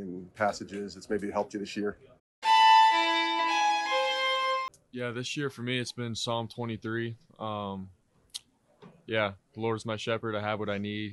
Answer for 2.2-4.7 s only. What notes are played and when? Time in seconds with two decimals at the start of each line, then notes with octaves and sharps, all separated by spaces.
2.43 A5 B5
2.92 E4
3.48 G#5
3.88 C5 C6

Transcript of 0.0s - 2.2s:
and passages that's maybe helped you this year.